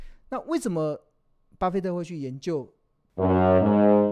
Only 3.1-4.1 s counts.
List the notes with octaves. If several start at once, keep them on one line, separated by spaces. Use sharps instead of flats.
F#2
G#2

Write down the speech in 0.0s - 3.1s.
那为什么巴菲特会去研究